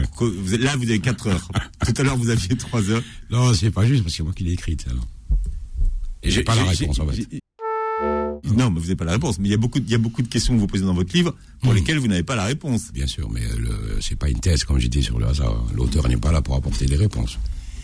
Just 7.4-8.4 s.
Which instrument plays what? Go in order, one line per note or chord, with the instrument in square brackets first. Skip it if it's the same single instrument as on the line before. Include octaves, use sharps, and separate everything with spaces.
[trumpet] A4
[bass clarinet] D2